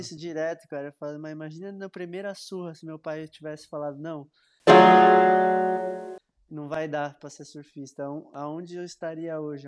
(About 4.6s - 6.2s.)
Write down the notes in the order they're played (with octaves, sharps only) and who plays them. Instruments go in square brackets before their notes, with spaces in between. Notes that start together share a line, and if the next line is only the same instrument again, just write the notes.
[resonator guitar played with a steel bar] F#3 A3 F4 G#4 D5